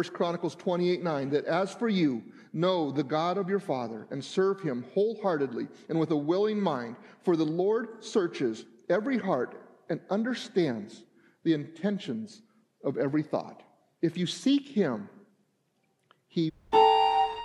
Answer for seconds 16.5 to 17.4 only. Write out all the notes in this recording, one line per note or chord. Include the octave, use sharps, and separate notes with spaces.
A4 G5 A#5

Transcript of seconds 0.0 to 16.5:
Chronicles 28 9 that as for you, know the God of your Father and serve him wholeheartedly and with a willing mind, for the Lord searches every heart and understands the intentions of every thought. If you seek him, he